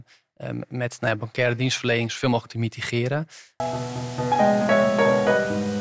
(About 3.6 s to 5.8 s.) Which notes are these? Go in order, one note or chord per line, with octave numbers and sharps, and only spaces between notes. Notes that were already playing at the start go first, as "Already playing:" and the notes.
Already playing: B2 E5 G#5
B2
B2
B2
G#5
G#3 D#5 G5
G#3
C#5 E5
G#3
A#4 C#5
B2
G3 B4 D#5
G#2